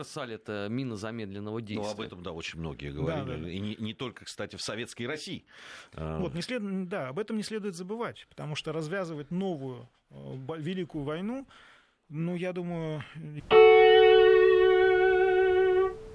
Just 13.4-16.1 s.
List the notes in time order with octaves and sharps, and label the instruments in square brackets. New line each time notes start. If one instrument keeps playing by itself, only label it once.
[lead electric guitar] F#4 [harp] A4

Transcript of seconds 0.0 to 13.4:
Версаль это мина замедленного действия. Ну, об этом, да, очень многие говорили. Да, да. И не, не только, кстати, в советской России. А. Вот, не след... да, об этом не следует забывать, потому что развязывать новую великую войну ну, я думаю,